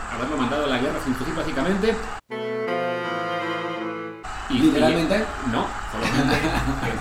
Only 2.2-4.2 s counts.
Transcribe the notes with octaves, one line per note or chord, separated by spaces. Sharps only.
B2 A3
B2 F3
A2 E3
A2 E3
A2 E3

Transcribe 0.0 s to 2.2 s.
haberlo mandado a la guerra sin fusil básicamente.